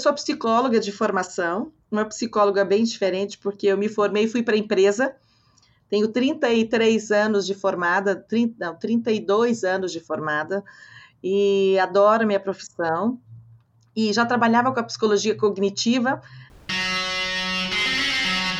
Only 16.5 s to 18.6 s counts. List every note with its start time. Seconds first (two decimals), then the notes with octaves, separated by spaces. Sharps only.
16.70 F#3
17.72 G#3
17.86 C4
17.99 C#4
18.11 C4
18.24 F#3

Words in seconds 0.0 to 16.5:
sou psicóloga de formação, uma psicóloga bem diferente, porque eu me formei e fui para a empresa, tenho 33 anos de formada, 30, não, 32 anos de formada e adoro minha profissão. E já trabalhava com a psicologia cognitiva.